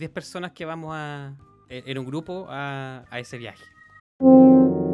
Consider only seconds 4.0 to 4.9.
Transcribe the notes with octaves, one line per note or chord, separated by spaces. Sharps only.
F2 D#3 F#3 C4